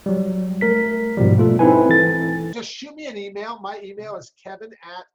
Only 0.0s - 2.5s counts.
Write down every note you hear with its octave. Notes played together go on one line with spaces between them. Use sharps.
F#3 G3
A3 A#4 B6
G#2 B2 F3 G3
A3 F4 A4
C4 D#4 E4 B4 G#5
E3 A4 A6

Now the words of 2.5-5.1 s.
just shoot me an email. My email is kevin at